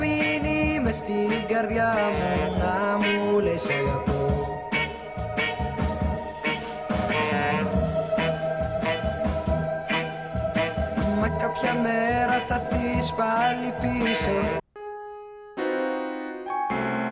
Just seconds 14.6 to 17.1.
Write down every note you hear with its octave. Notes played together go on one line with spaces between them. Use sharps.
G#4
C4 D#4 F4 F#4 B4 C5
G5 G#5 C#6
C2 A3 C4 C#4 F#4 C7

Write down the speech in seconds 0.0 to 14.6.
μείνει μες στην καρδιά μου. Να μου λες αγαπώ Μα κάποια μέρα θα πάλι πίσω.